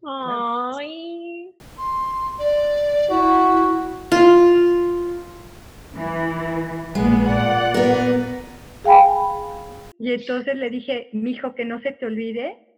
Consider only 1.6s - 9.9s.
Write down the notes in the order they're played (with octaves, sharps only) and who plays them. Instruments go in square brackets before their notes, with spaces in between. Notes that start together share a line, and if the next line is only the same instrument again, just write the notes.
[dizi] C6
D5
[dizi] E4 [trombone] F#4
[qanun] F4
[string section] E3
[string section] A#1 A#2 B3 [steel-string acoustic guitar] G#3
[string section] A#2 D5 F#5
[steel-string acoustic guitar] B3 A#4
[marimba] G#4 F5 G5 G#5 B5